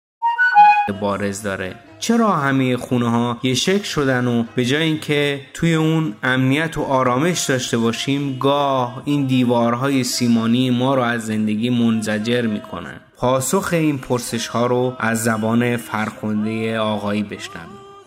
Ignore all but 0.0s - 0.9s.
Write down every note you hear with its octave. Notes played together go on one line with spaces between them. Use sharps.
A#5
F#6
G#5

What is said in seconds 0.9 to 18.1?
بارز داره چرا همه خونه ها یه شکل شدن و به جای اینکه توی اون امنیت و آرامش داشته باشیم گاه این دیوارهای سیمانی ما رو از زندگی منزجر می‌کنن. پاسخ این پرسش ها رو از زبان فرخنده آقایی بشنویم.